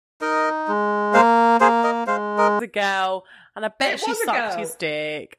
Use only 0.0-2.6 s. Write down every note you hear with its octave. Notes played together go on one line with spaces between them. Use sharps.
D#4 A#4 D#5
G#3
A#3 C5 F5
A#3 G#4 C5
A#4 D#5
G#3 C5 F5
A#4 D#5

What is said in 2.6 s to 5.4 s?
a girl, and I bet It she sucked girl. his dick.